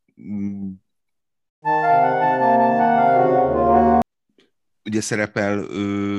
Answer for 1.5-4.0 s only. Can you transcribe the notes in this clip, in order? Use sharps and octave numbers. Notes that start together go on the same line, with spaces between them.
D#3 A5
F5
C3
F#5
C3
A5
A#3 A5
A5
D#3
F#5
C3
F5
C#3 F#4
D#2
F4
A#3
F#4